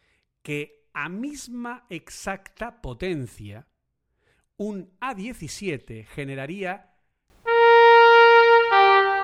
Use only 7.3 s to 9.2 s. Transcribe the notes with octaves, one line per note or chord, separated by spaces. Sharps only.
A#4
G4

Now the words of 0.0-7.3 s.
que a misma exacta potencia, un A17 generaría